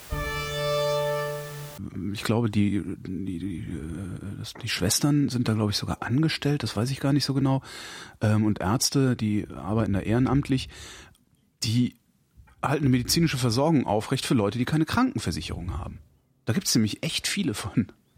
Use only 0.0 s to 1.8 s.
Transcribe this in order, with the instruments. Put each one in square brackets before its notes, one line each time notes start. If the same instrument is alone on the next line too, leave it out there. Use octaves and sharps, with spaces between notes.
[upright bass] D3 [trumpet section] A4 D5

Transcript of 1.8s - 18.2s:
ich glaube, die, die, die, äh, das- die Schwestern sind da, glaube ich, sogar angestellt, das weiß ich gar nicht so genau. Ähm, und Ärzte, die arbeiten da ehrenamtlich, die halten eine medizinische Versorgung aufrecht für Leute, die keine Krankenversicherung haben. Da gibt's nämlich echt viele von.